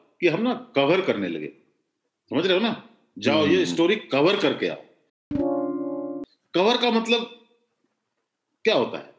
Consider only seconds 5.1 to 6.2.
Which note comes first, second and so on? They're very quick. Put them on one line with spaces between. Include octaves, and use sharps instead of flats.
D4 C#4 F4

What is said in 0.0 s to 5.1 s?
कि हम ना कवर करने लगे। समझ रहे हो ना? जाओ ये स्टोरी हम्म। कवर करके आओ।